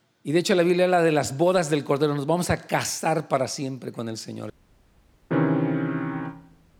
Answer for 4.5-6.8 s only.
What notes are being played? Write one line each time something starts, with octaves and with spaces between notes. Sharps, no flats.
C3 D#3 E3 C4 C#4